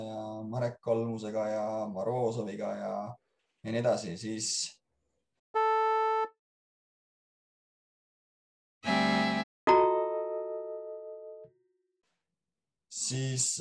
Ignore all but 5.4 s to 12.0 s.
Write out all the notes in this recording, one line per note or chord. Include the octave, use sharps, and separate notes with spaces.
A4
D2 G3 C4 E5 G#5
F4 F#4 A4 D#5 A#5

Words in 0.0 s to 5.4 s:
ja Marek Kalmusega ja Marozoviga ja, ja nii edasi, siis,